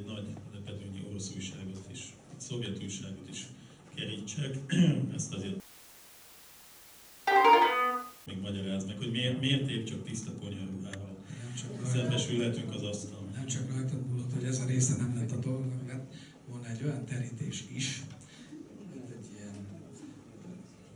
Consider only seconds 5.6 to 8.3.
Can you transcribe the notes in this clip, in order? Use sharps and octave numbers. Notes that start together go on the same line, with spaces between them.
G4
C5
A#4
F4
B3